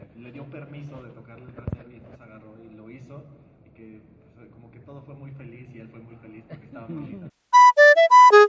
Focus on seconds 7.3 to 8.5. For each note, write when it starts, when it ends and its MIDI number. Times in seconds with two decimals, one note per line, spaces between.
7.53 7.69 83
7.77 7.92 74
7.96 8.06 76
8.10 8.31 83
8.32 8.43 68